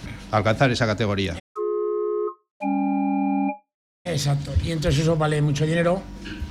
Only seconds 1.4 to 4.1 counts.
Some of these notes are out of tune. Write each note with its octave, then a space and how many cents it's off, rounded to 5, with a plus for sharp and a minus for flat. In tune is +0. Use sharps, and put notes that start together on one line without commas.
F4 +30 G#4 +20
G3 +30 C#4 +5 G5 +30